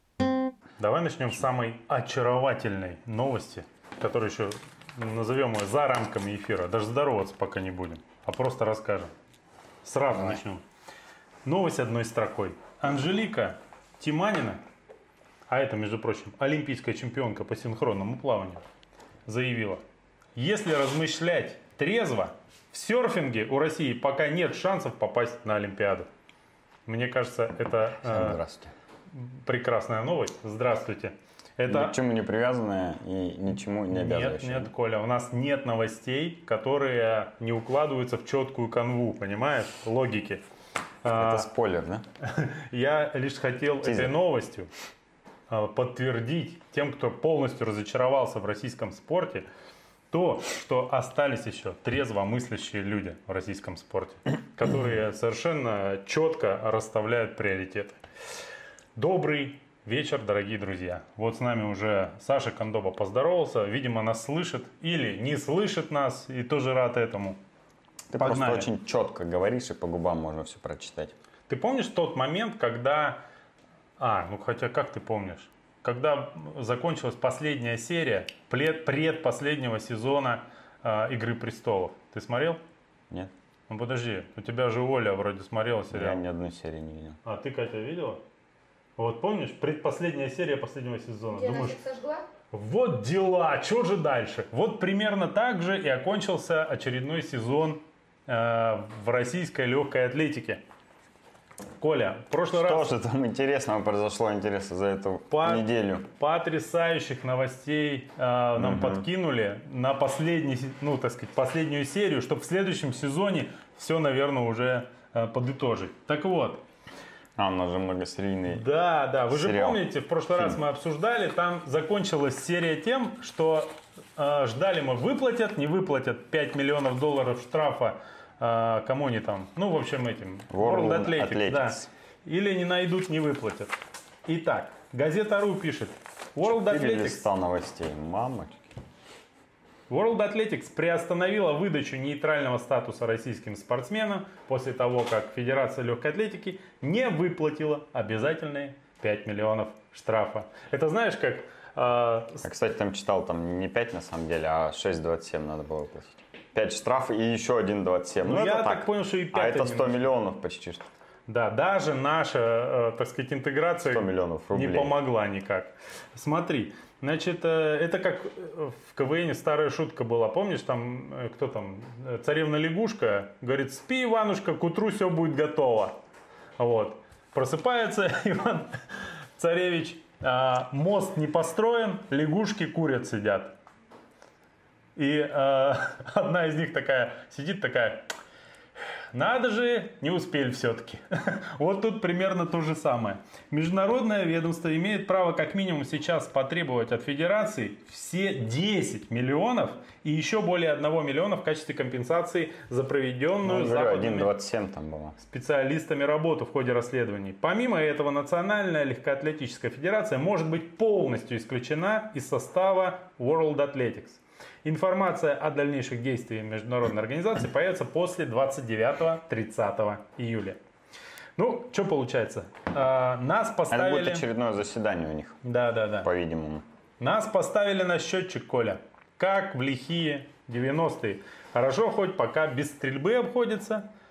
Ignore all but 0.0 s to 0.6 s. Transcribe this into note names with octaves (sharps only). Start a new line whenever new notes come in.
C4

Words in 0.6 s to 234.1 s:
Давай начнем с самой очаровательной новости, которую еще назовем ее за рамками эфира. Даже здороваться пока не будем, а просто расскажем. Сразу Давай. начнем. Новость одной строкой. Анжелика Тиманина, а это, между прочим, олимпийская чемпионка по синхронному плаванию, заявила, если размышлять трезво, в серфинге у России пока нет шансов попасть на Олимпиаду. Мне кажется, это э, прекрасная новость. Здравствуйте. Это Ни к чему не привязанная и ничему не нет, обязывающая. нет, Коля, у нас нет новостей, которые не укладываются в четкую канву, понимаешь, логики. А, Это спойлер, да? Я лишь хотел Тизер. этой новостью а, подтвердить тем, кто полностью разочаровался в российском спорте, то, что остались еще трезво мыслящие люди в российском спорте, которые совершенно четко расставляют приоритеты. Добрый вечер, дорогие друзья. Вот с нами уже Саша Кондоба поздоровался. Видимо, нас слышит или не слышит нас и тоже рад этому. Ты Погнали. просто очень четко говоришь, и по губам можно все прочитать. Ты помнишь тот момент, когда... А, ну хотя как ты помнишь? Когда закончилась последняя серия пред, предпоследнего сезона э, «Игры престолов». Ты смотрел? Нет? Ну подожди, у тебя же Оля вроде смотрела Я сериал. ни одной серии не видел. А ты, Катя, видела? Вот помнишь, предпоследняя серия последнего сезона. Я Думаешь, сожгла? вот дела, что же дальше? Вот примерно так же и окончился очередной сезон э, в российской легкой атлетике. Коля, в прошлый Что раз же там интересного произошло, интересно, за эту По- неделю? потрясающих новостей э, нам подкинули на последний, ну, так сказать, последнюю серию, чтобы в следующем сезоне все, наверное, уже э, подытожить. Так вот, А, у нас же многосерийный. Да, да, вы же Сериал. помните, в прошлый раз мы обсуждали, там закончилась серия тем, что э, ждали мы, выплатят, не выплатят 5 миллионов долларов штрафа, кому они там, ну, в общем, этим, World Athletics, Athletics. да. Или не найдут, не выплатят. Итак, газета.ру пишет, World Athletics листа новостей. Мамочки. World Athletics приостановила выдачу нейтрального статуса российским спортсменам после того, как Федерация легкой атлетики не выплатила обязательные 5 миллионов штрафа. Это знаешь, как... э, Я, кстати, там читал, там не 5 на самом деле, а 6,27 надо было платить. 5 штраф и еще один 27. Ну, Ну, я это так понял, что и А 5 это они 100 нужны. миллионов почти что. Да, даже наша, э, так сказать, интеграция 100 миллионов не рублей. помогла никак. Смотри, значит, э, это как э, в КВН старая шутка была. Помнишь, там, кто там, царевна лягушка говорит, спи, Иванушка, к утру все будет готово. Вот. Просыпается Иван Царевич, а, мост не построен, лягушки курят сидят. И э, одна из них такая сидит такая, надо же, не успели все-таки. Вот тут примерно то же самое. Международное ведомство имеет право как минимум сейчас потребовать от федерации все 10 миллионов и еще более 1 миллиона в качестве компенсации за проведенную Ну, западными 1,27 там было. специалистами работу в ходе расследований. Помимо этого, Национальная легкоатлетическая федерация может быть полностью исключена из состава World Athletics. Информация о дальнейших действиях международной организации появится после 29-30 июля. Ну, что получается? А, нас Это будет поставили... очередное заседание у них, Да, да, да. по-видимому. Нас поставили на счетчик, Коля. Как в лихие 90-е. Хорошо, хоть пока без стрельбы обходится.